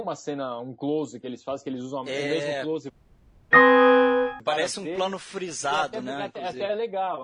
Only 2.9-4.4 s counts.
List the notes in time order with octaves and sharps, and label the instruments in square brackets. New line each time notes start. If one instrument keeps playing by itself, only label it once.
[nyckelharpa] C4 G#5 [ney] B4 [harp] C6 D#6 A#6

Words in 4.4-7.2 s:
parece um vezes. plano frisado, até, né? Até, até é legal,